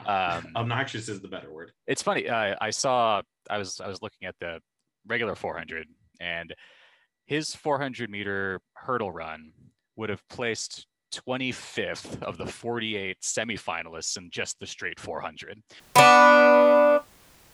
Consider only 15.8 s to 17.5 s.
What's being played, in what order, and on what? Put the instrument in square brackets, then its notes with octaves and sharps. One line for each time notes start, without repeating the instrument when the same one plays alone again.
[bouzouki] B3 D4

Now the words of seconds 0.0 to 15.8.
Um, Obnoxious is the better word. it's funny. Uh, I saw I was I was looking at the regular 400 and his 400 meter hurdle run would have placed 25th of the 48 semifinalists in just the straight 400.